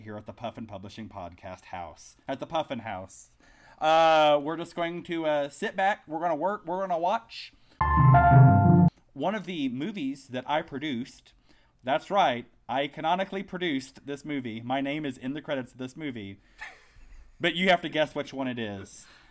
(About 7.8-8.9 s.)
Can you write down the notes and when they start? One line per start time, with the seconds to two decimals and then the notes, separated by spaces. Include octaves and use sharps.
7.81 D2 A5 C6
7.97 C3 D#3
8.14 D2 F5 A5
8.31 C3 D#3
8.48 G2
8.65 D3 F3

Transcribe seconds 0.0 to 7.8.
here at the Puffin Publishing Podcast House, at the Puffin House. Uh, we're just going to uh, sit back. We're going to work. We're going to watch